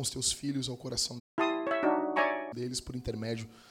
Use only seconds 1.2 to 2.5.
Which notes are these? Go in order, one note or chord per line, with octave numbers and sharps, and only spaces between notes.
E4 G4 A5 C6 D#6
C#5 E5
D4 D#4 F#4
C#5 D5 E5 G#5 A#5 C#6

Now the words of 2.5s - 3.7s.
deles por intermédio